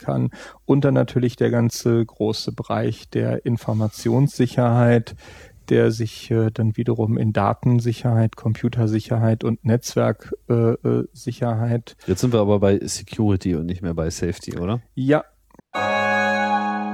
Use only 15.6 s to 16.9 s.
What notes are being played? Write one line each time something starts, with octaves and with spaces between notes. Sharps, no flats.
G#2 C#5 D#5 F#5 G#5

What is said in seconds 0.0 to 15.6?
kann. Und dann natürlich der ganze große Bereich der Informationssicherheit, der sich äh, dann wiederum in Datensicherheit, Computersicherheit und Netzwerksicherheit. Äh, Jetzt sind wir aber bei Security und nicht mehr bei Safety, oder? Ja,